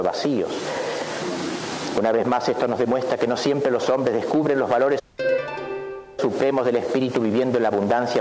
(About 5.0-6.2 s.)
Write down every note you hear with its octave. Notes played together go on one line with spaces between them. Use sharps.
C5
B4
D5
A5
G4